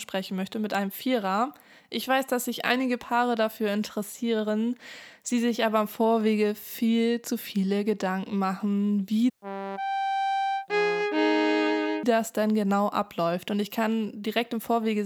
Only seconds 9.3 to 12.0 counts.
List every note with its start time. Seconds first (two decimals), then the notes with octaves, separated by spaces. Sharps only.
9.44 G3
9.78 G5
10.71 F3 G#4
11.13 A#3 D#4 G#4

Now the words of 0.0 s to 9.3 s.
sprechen möchte mit einem Vierer. Ich weiß, dass sich einige Paare dafür interessieren, sie sich aber im Vorwege viel zu viele Gedanken machen, wie